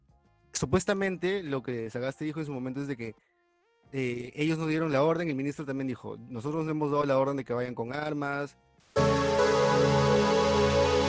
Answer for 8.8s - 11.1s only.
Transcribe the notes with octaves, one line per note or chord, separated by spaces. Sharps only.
E2 C#3 G#3 A4 C#5
G#4 B4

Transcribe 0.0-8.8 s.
supuestamente lo que Sagaste dijo en su momento es de que eh, ellos nos dieron la orden, el ministro también dijo, nosotros nos hemos dado la orden de que vayan con armas,